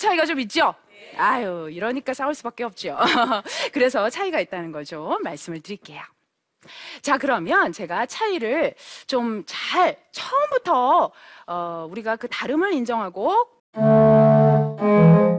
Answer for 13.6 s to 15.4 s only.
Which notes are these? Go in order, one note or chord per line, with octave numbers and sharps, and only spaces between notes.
D3 A3
G#3
E3
F3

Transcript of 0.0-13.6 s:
차이가 좀 있죠. 아유 이러니까 싸울 수밖에 없죠. 그래서 차이가 있다는 거죠. 말씀을 드릴게요. 자, 그러면 제가 차이를 좀잘 처음부터 어, 우리가 그 다름을 인정하고